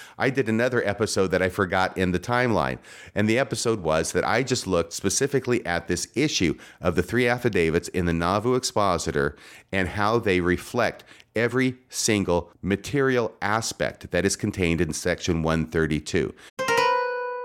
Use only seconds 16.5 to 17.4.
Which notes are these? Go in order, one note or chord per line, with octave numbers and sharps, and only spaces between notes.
C5
A#4
B4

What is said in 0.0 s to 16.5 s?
I did another episode that I forgot in the timeline. And the episode was that I just looked specifically at this issue of the three affidavits in the Nauvoo Expositor and how they reflect every single material aspect that is contained in section 132.